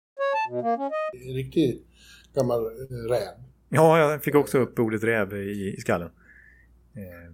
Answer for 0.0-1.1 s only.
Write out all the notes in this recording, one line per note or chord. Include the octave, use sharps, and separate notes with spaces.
C#5
A5
B2
A#3
C#4
D#5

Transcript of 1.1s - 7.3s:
en riktig gammal eh, räv. Ja, jag fick också upp ordet räv i, i skallen. Eh,